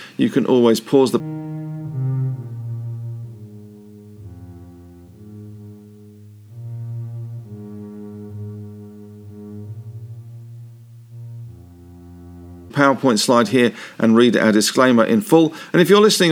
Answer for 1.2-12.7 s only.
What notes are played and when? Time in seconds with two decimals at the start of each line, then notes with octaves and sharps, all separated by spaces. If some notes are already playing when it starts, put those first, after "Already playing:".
Already playing: D#3
1.89 C3
2.35 A#2
3.27 G#2
4.20 F2
5.10 G#2
5.56 G#2
6.48 A#2
7.41 G#2
8.32 G#2
9.25 G#2
9.69 A#2
11.08 A#2
11.54 F2